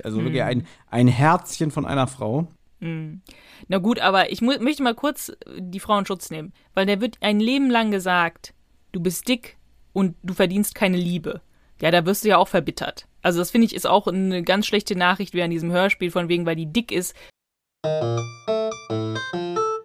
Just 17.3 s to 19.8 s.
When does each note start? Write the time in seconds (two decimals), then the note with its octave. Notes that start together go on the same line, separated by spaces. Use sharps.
17.84 D#3
18.01 A#2
18.18 D6
18.48 A3
18.72 D6
18.90 A2
19.16 C5
19.33 F3
19.56 A4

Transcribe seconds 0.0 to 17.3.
Also wirklich ein, ein Herzchen von einer Frau. Na gut, aber ich möchte mal kurz die Frau in Schutz nehmen, weil der wird ein Leben lang gesagt, du bist dick und du verdienst keine Liebe. Ja, da wirst du ja auch verbittert. Also das finde ich ist auch eine ganz schlechte Nachricht wie an diesem Hörspiel von wegen, weil die dick ist,